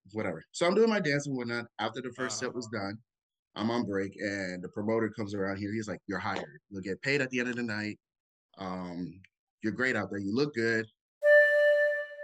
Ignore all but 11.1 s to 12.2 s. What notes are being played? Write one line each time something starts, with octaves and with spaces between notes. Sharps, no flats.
D5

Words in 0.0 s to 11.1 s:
Whatever. So I'm doing my dance and whatnot. After the 1st uh-huh. set was done, I'm on break, and the promoter comes around here. He's like, "You're hired. You'll get paid at the end of the night. Um, you're great out there. You look good.